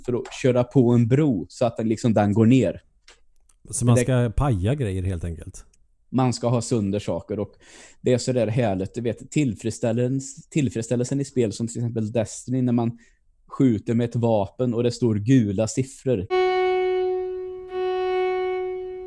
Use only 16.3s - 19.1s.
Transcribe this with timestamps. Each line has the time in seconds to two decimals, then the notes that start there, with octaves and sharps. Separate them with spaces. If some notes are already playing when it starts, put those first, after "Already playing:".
Already playing: F#4
17.70 F#4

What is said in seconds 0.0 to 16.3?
för att köra på en bro så att den, liksom, den går ner. Så man ska paja grejer helt enkelt. Man ska ha sönder saker och det är så där härligt. Du vet, tillfredsställelsen, tillfredsställelsen i spel som till exempel Destiny när man skjuter med ett vapen och det står gula siffror.